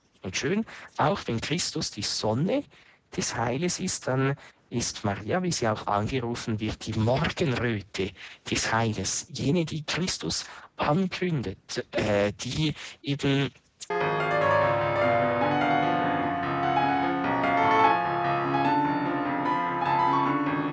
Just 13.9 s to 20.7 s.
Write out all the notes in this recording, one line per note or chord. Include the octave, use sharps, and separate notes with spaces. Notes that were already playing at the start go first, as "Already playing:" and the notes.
Already playing: F3 G#4
G#1
G#1 F5
D5
G#2 C#5
D5
C#2
C#2
D5
B2 F5
B2
D3 G#5
F#5
G#1 F5
F#5
F3
F#2
F3
C#2
C#2 F#5
G#5
C#3
F#5
F3
B1
B1 F5
A4
A2
A4
A5
F3 G#5
C#2
C#2
C#3
G#5
D3 A5
F1
F3
F2
F3 B5
C#2
G#5
C#2 A5
B5
C#3
C#6
D3 C#6
G#1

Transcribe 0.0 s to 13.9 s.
Und schön, auch wenn Christus die Sonne des Heiles ist, dann ist Maria, wie sie auch angerufen wird, die Morgenröte des Heiles, jene, die Christus ankündet, äh, die eben